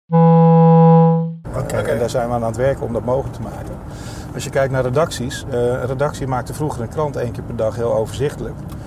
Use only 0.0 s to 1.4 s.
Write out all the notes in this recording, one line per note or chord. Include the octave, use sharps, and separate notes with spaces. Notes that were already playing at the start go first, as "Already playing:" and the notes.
E3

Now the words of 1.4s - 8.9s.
Oké. En daar zijn we aan aan het werken om dat mogelijk te maken. Als je kijkt naar redacties, eh, een redactie maakte vroeger een krant één keer per dag heel overzichtelijk.